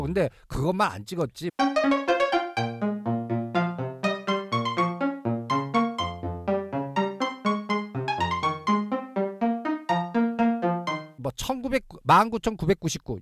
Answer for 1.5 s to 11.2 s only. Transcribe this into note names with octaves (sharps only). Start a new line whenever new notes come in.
C#4 G5
D#5
C#4
C#5
F4 C5
C#5
F4 G5
A#2 G5
G#3
A#2
A#2
F3 F5
C3
G3 D#5
G3 C6
A#2 C#6
C6
F3 C#6
C#4
A#2
C#3 C6
A#3 C#6
F2 C6
F2
G3
C#3
G3 A#5
C4 C6
G#3 C#6
G#3 C6
C3
G#5
F2 A#5
C6
D#3 C#6
G#3 C6
C4
G3
A#3
D#4
F3 A#5
A#3
A#3
F3
D#3 C6